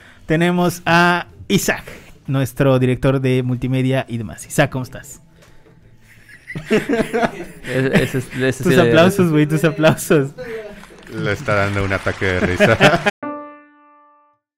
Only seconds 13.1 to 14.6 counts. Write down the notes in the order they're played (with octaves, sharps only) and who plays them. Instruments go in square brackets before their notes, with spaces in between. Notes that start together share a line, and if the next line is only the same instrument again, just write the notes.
[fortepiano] D4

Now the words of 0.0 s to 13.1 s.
tenemos a Isaac, nuestro director de multimedia y demás. Isaac, ¿cómo estás? Es- Tus aplausos, güey, tus aplausos. Le está dando un ataque de risa